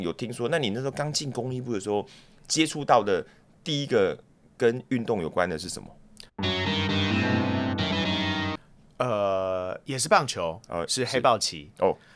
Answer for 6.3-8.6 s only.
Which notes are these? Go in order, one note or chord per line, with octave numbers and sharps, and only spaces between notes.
G2
F#2 F#3
G2 D#3
G2 D#3
A2 C3
B2
A2
A2
F#2 D#3
G2 E3
F#2
D#3
G2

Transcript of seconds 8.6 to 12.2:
呃，也是棒球，呃，是黑豹旗哦，